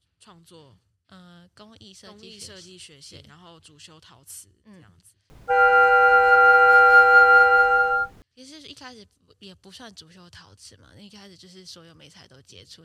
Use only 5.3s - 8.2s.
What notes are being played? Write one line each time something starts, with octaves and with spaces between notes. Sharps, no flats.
B4 G5 F6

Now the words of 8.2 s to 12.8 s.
其实一开始也不算主修陶瓷嘛，那一开始就是所有美材都接触。